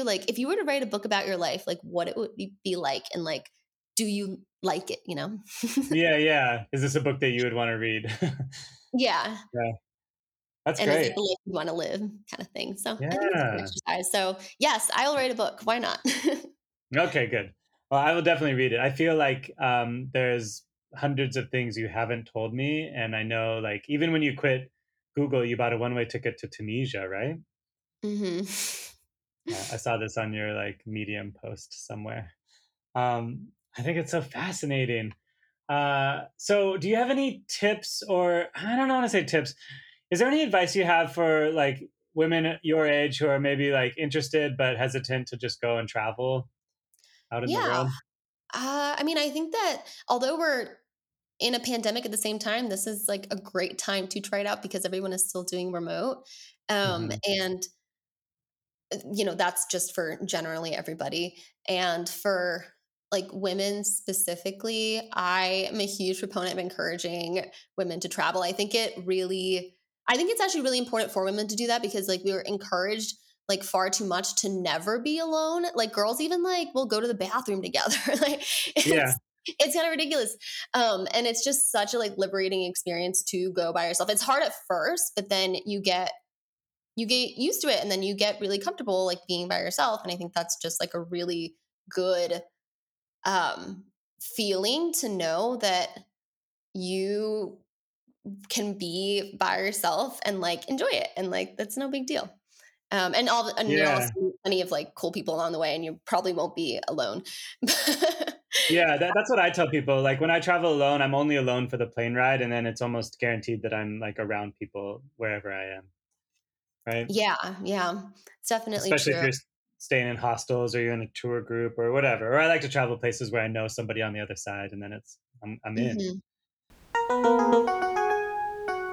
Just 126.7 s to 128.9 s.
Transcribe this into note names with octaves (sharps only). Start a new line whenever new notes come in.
A#4 A#5
B3 B4
A#3 A#4
G#4
A#3 A#4
F#4 F#5
F#4 F#5
G#4 G#5
G#4 G#5
F#4 F#5